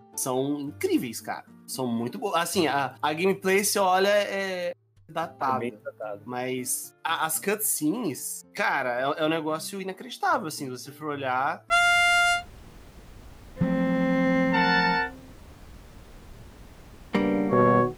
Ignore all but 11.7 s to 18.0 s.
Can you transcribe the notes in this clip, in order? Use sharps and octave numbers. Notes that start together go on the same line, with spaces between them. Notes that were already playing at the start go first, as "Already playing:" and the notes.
F5
F3 F#3 A3 C4
A#4 F#5 A5
C#3 G3 A#3 B3 D4
B2 D#3 F#4 B4 C#5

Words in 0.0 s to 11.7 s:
são incríveis, cara. São muito boas. Assim, a, a gameplay, você olha, é É datada. tratado. Mas a- as cutscenes, cara, é, é um negócio inacreditável, assim, se você for olhar.